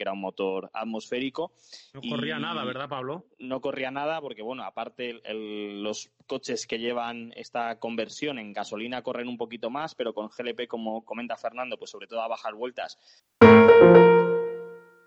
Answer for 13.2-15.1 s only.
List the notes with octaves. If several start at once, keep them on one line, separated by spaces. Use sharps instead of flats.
A2 A#4
A#4
F3
A#4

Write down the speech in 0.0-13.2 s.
que era un motor atmosférico. No corría nada, ¿verdad, Pablo? No corría nada porque, bueno, aparte los coches que llevan esta conversión en gasolina corren un poquito más, pero con GLP, como comenta Fernando, pues sobre todo a bajas vueltas